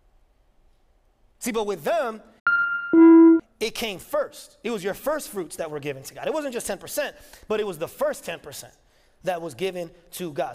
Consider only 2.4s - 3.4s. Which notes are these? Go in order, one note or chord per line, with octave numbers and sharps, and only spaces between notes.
F6
E4